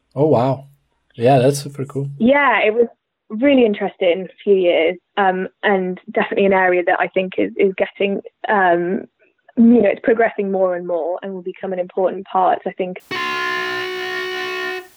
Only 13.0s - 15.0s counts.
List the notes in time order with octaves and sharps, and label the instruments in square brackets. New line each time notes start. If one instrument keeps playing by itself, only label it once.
[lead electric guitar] F#4 C6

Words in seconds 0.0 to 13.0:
Oh wow, yeah, that's super cool. Yeah, it was really interesting few years, um, and definitely an area that I think is is getting. Um, you know, it's progressing more and more, and will become an important part, I think,